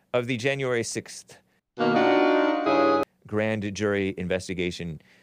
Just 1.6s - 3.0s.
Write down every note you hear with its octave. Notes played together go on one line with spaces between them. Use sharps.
B2 D#3 A#3
D4 D#4 F4 F#4
G2 C#3 E4 G#4